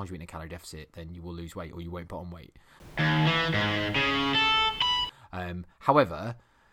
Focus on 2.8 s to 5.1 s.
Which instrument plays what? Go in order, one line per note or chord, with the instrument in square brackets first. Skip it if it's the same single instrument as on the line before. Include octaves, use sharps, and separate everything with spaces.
[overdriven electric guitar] D#2
E3
G#2
C#3
A4
B5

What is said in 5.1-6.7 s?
Um, however,